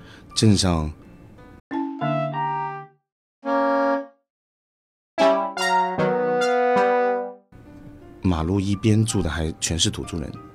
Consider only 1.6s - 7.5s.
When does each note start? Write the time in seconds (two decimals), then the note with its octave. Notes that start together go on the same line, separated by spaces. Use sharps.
1.71 C#4 E4 A5
2.01 D3 A#3 D4 E5 F5
2.34 G4 A#5
3.45 A#3 C#4
5.18 G3 C#4 E4
5.57 F#3 F5 A#5
5.98 D#3 F#3 B3
6.41 F5
6.76 G3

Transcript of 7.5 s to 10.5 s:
马路一边住的还全是土著人，